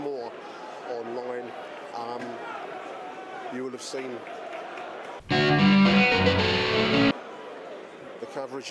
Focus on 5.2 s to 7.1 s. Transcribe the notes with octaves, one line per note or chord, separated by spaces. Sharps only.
D3 F#4
G3
B3 F4
F#2 A#4
B4
F#3 A4
A3
C#4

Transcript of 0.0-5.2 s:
more online. Um, you will have seen